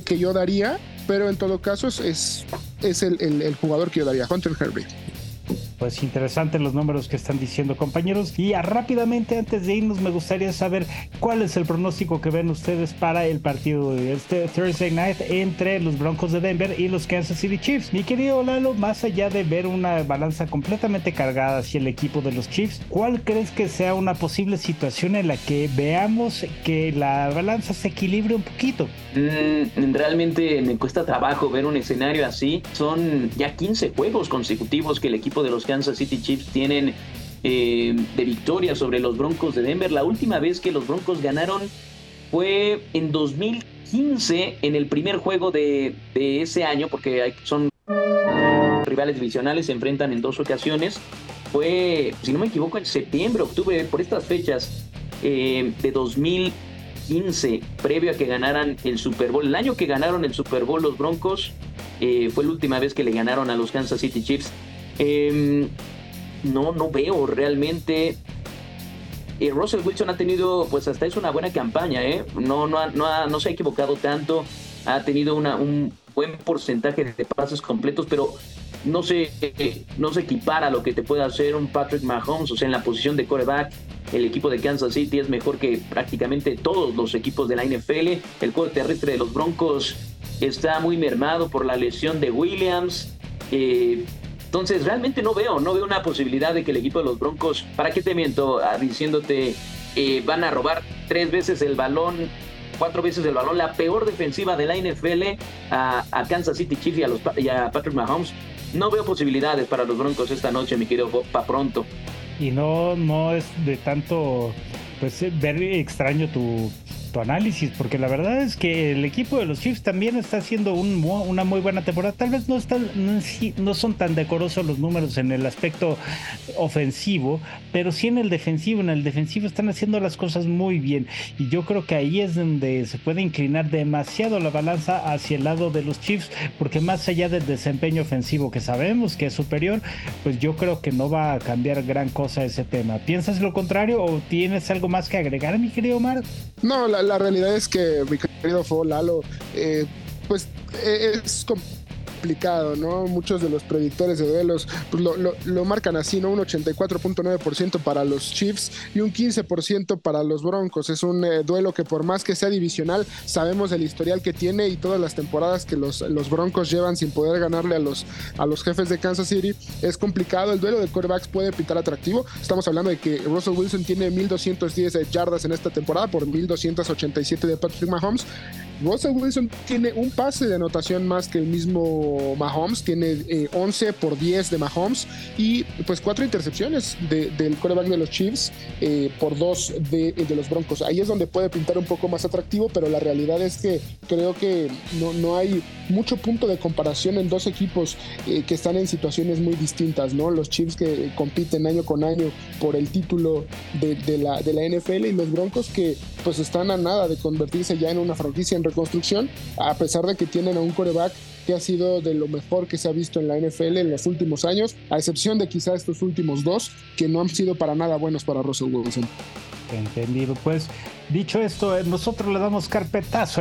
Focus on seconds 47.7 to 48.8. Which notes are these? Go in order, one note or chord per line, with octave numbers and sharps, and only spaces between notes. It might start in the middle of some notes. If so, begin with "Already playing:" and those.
G#3 D5
G#1 D#2 D3 A#5